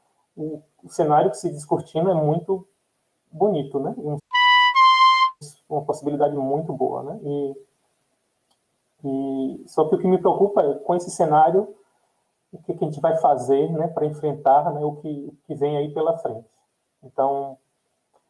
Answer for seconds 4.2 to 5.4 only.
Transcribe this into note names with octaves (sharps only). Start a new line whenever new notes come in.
B5
C6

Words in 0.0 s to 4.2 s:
o, o cenário que se descortina é muito bonito, né?